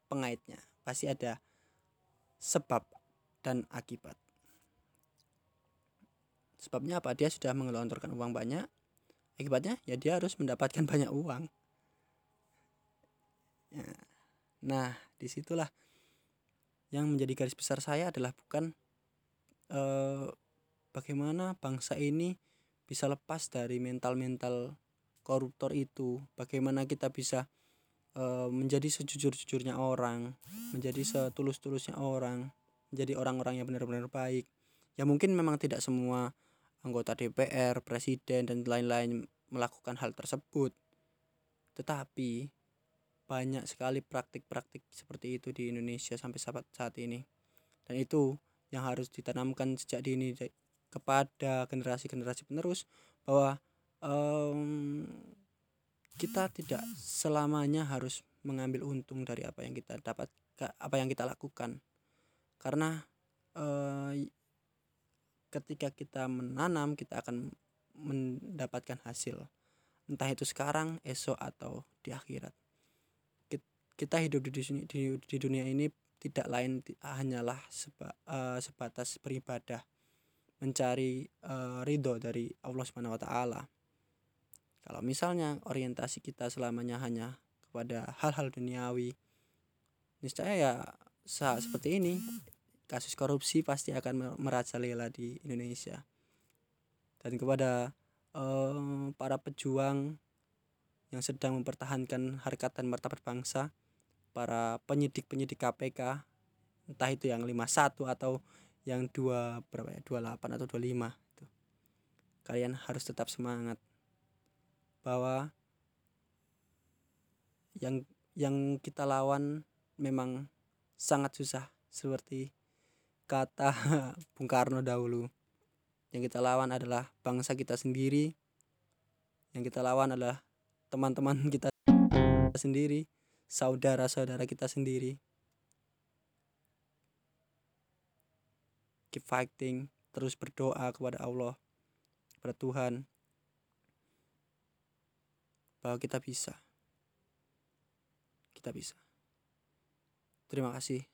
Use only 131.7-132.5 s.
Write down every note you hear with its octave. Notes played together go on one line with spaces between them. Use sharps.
F#3 A#3 C4 C#4
F#1 A2 C3